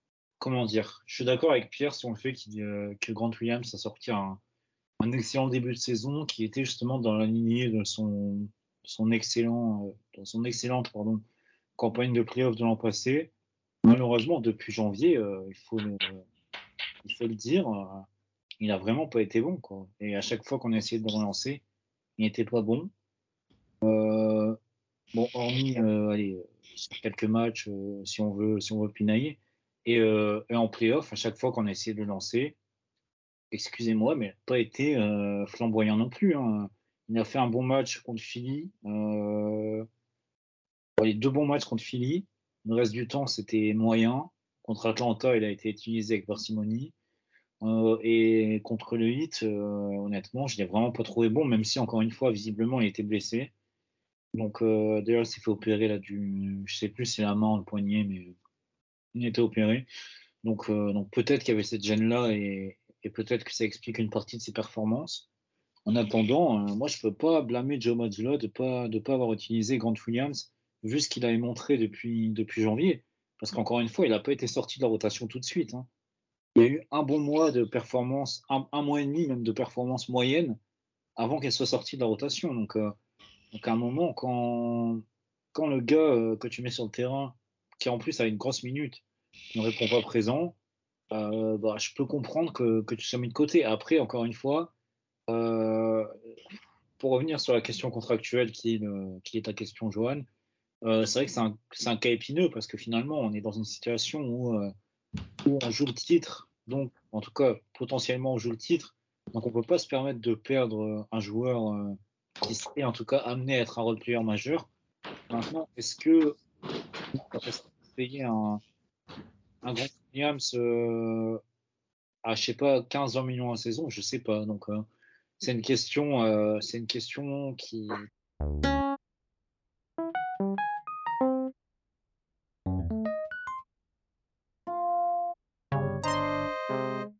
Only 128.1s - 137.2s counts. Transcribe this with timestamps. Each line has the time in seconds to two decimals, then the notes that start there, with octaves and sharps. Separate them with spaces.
128.40 D2
128.63 C#4
129.98 E4
130.15 F#5
130.40 G3
130.58 G#5
130.87 D#6
131.06 A#5
131.21 C4
132.66 F#2
132.79 E2
132.91 A3
133.05 D#5
133.31 F#6
133.47 C6
134.67 F4
135.72 G1 C#3 G3 C#5
136.04 D4 C5 D#5 A#5 C6
136.70 C3 G#3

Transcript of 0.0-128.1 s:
comment dire? Je suis d'accord avec Pierre sur le fait euh, que Grant Williams a sorti un, un, excellent début de saison qui était justement dans la lignée de son, son excellent, dans son excellente pardon, campagne de playoff de l'an passé. Malheureusement, depuis janvier, il faut il faut le dire, il a vraiment pas été bon quoi. Et à chaque fois qu'on a essayé de relancer, il n'était pas bon. Euh, bon, hormis euh, allez, quelques matchs, euh, si on veut, si on veut pinailler, et, euh, et en playoff, à chaque fois qu'on a essayé de lancer, excusez-moi, mais il n'a pas été flamboyant non plus. Hein. Il a fait un bon match contre Philly, euh, les deux bons matchs contre Philly. Le reste du temps, c'était moyen. Contre Atlanta, il a été utilisé avec parcimonie. Euh, et contre le Heat, euh, honnêtement, je l'ai vraiment pas trouvé bon, même si encore une fois, visiblement, il était blessé. Donc euh, d'ailleurs, il s'est fait opérer là du, je sais plus c'est la main, le poignet, mais il été opéré. Donc, euh, donc peut-être qu'il y avait cette gêne là et, et peut-être que ça explique une partie de ses performances. En attendant, euh, moi je peux pas blâmer Joe Mazzulla de pas de pas avoir utilisé Grant Williams vu ce qu'il avait montré depuis depuis janvier, parce qu'encore une fois, il a pas été sorti de la rotation tout de suite. Hein. Il y a eu un bon mois de performance, un, mois et demi même de performance moyenne avant qu'elle soit sortie de la rotation. Donc euh, donc à un moment, quand, quand le gars euh, que tu mets sur le terrain, qui en plus a une grosse minute, ne répond pas présent, euh, bah, je peux comprendre que, que tu sois mis de côté. Après, encore une fois, euh, pour revenir sur la question contractuelle qui est, le, qui est ta question, Johan, euh, c'est vrai que c'est un, un, cas épineux parce que finalement, on est dans une situation où, où on joue le titre, donc en tout cas, potentiellement on joue le titre, donc on peut pas se permettre de perdre un joueur euh, qui serait en tout cas amené à être un role player majeur. Maintenant, est-ce que payer un, un grand Williams euh, à je sais pas 15-20 millions à saison, je sais pas. Donc euh, c'est une question, euh, c'est une question qui